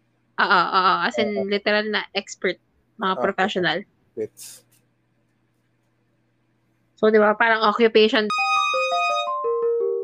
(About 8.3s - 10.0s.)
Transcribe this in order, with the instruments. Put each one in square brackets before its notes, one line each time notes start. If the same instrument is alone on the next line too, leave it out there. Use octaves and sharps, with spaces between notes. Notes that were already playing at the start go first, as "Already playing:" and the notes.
Already playing: [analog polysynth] D#6
[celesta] G5
D6
C5
F5
D5
C6
A#4
A#4
G4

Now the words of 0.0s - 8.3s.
Oo, oo, as in literal na expert, mga uh, professional. It's So, di ba, parang occupation